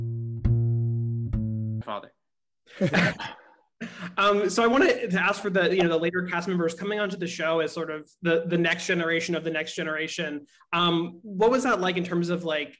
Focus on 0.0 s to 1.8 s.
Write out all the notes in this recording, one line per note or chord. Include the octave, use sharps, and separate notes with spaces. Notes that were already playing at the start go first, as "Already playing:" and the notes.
Already playing: A#2
A#2
A2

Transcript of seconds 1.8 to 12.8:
father. Um, so I wanted to ask for the you know the later cast members coming onto the show as sort of the the next generation of the next generation. Um, what was that like in terms of like